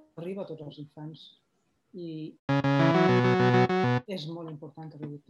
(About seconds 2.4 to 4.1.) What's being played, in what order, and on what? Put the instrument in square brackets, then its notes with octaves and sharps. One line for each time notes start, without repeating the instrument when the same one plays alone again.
[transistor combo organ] C#3
C#3
E3
F#3
B2
F#3
B2
F#3
F#3
B2